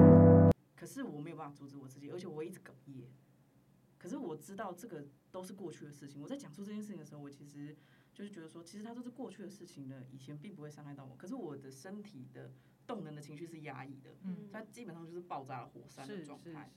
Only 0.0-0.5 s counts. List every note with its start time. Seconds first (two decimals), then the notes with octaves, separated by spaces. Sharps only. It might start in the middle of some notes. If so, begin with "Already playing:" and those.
Already playing: G2 E3 B3
0.10 G2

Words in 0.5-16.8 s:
可是我没有办法阻止我自己，而且我一直哽咽。可是我知道这个都是过去的事情。我在讲述这件事情的时候，我其实就是觉得说，其实它都是过去的事情了，以前并不会伤害到我。可是我的身体的动能的情绪是压抑的，嗯它基本上就是爆炸了火山的状态。